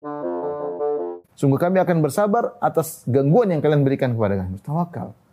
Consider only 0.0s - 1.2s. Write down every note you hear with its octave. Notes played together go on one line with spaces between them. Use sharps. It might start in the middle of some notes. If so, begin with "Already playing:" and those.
D3
F2
D3
F2
D3
F2